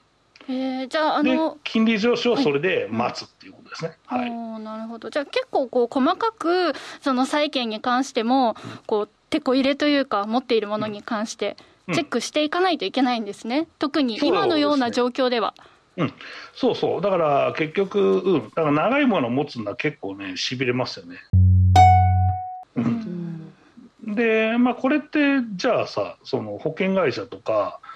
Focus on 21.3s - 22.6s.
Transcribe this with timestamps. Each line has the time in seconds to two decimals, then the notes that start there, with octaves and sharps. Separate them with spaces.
21.33 F#2
21.76 F#5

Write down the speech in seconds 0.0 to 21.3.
えー、じゃああの金利上昇をそれで待つっていうことですね。はい、はい、なるほど。じゃあ結構こう細かくその債券に関しても、こうてこ入れというか持っているものに関してチェックしていかないといけないんですね、うん、特に今のような状況では。うん、そうそう、だから結局、うん、だから長いものを持つのは結構ね、しびれますよね。